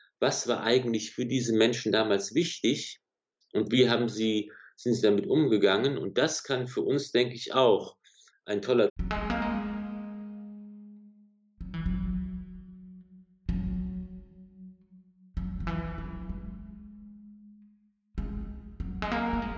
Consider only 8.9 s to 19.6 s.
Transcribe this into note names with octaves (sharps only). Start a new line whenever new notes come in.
F#3
G#3
A#3
G#3
F#3
E3
F#3
F#3
F#3
D#3
E3
F#3
G#3
G#3
F#3
G#3
A#3
A#3
G#3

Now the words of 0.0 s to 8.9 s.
was war eigentlich für diese Menschen damals wichtig und wie haben sie, sind sie damit umgegangen. Und das kann für uns, denke ich, auch ein toller